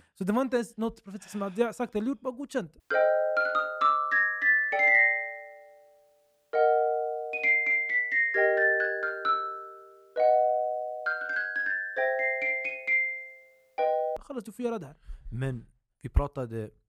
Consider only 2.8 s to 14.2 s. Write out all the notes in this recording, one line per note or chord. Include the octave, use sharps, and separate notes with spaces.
A4 C5 D#5 G5 F6 G6
F6
F#6
D#6 F6
D6 E6
G#6 A#6
A6 B6
A4 D5 G5 C#7
C7
B6
A#6 C7
A#4 D#5 F#5
D#7
C7 D7
C7 D7
B6 C#7
A#6 C7
G4 A#4 D#5 G5 G#6 A#6
G6 A6
F#6 G#6
F6 G6
E6 F#6
B4 D#5 F#5
F6 G6
F#6
G6
F#6 G#6
G#6
G6 A6
A4 C5 E5 G5 G#6 A#6
A#6 C7
C7 D7
C#7 D#7
C7 D7
B4 D#5 G5